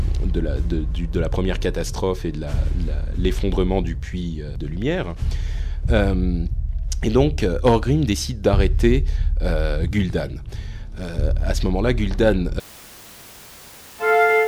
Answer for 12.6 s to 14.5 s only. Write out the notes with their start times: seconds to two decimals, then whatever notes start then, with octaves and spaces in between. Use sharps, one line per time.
14.01 A4 F5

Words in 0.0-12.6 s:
de la, de, la première catastrophe et de l'effondrement du puits euh, de lumière. et donc Orgrim décide d'arrêter Gul'dan. À ce moment-là, Gul'dan